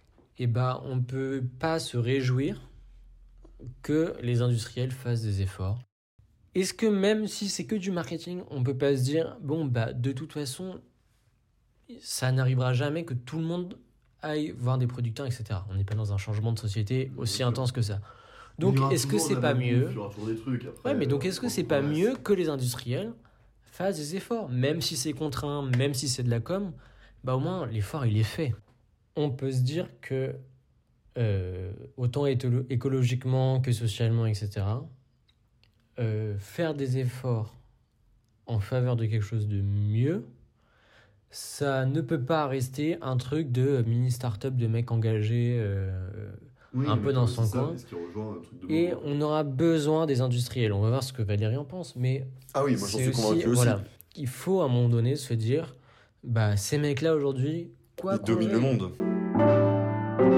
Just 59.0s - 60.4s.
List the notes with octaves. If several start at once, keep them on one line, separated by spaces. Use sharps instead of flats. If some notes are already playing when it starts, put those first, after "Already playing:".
Already playing: F#3 A3 E4 G4
A2 G3 D4
C3 F#3 C4 G4